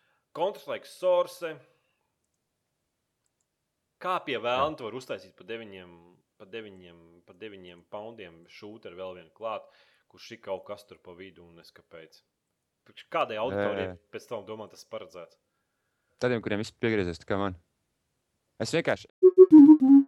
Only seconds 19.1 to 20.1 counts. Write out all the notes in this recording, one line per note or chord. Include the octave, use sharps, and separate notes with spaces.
F#4
F#4
D#4
C#4
D#4
C4
C#4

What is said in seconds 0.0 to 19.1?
Counter-Strike, Source. Kā pie vēlna var uztaisīt par deviņiem, par deviņiem, par deviņiem poundiem šūteru vēl vienu klāt, kurš ir kaut kas tur pa vidu un es kāpēc. Kādai auditorijai pēc tam domā tas paredzēts? Tādiem, kuriem viss piegriezies, kā man. Es vienkārši.